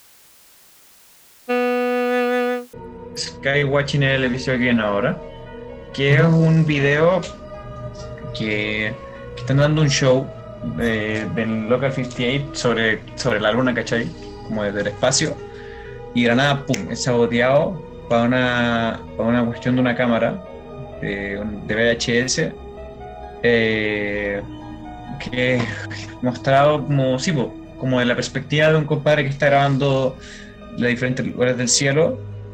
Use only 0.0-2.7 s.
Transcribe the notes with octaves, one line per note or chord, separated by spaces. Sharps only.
B3